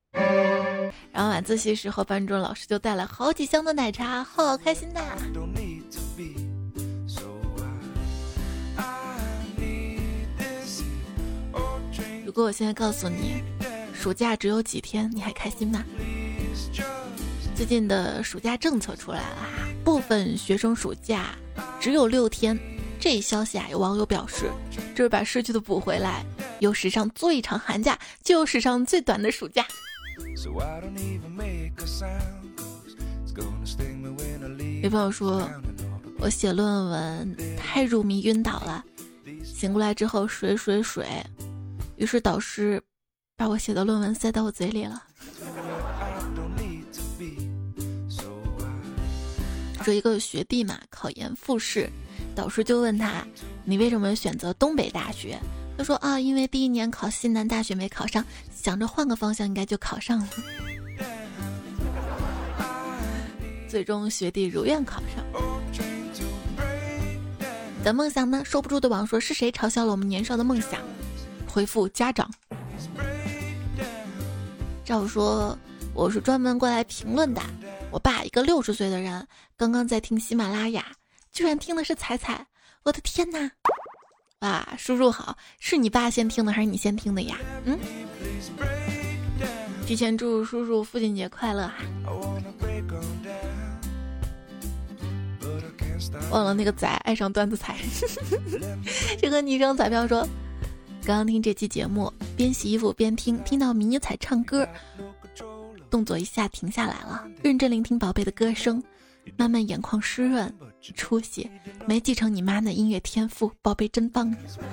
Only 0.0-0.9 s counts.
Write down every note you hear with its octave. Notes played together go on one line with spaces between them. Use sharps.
G3 C#5 D5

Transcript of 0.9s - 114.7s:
然后晚自习时候班主任老师就带了好几箱的奶茶，好开心的。如果我现在告诉你，暑假只有几天，你还开心吗？最近的暑假政策出来了，部分学生暑假只有六天。这一消息啊，有网友表示，这是把失去的补回来。有史上最长寒假，就有史上最短的暑假。有朋友说，我写论文太入迷晕倒了，醒过来之后水水水，于是导师把我写的论文塞到我嘴里了。说一个学弟嘛，考研复试，导师就问他：“你为什么选择东北大学？”他说：“啊，因为第一年考西南大学没考上，想着换个方向应该就考上了。”最终学弟如愿考上。的梦想呢？收不住的网说是谁嘲笑了我们年少的梦想？回复家长。赵说我是专门过来评论的。我爸一个六十岁的人，刚刚在听喜马拉雅，居然听的是彩彩，我的天哪！哇，叔叔好，是你爸先听的还是你先听的呀？嗯，提前祝叔叔父亲节快乐哈！忘了那个仔爱上段子彩，这个昵称彩票说，刚刚听这期节目，边洗衣服边听，听到迷你彩唱歌。动作一下停下来了，认真聆听宝贝的歌声，慢慢眼眶湿润，出血，没继承你妈的音乐天赋，宝贝真棒。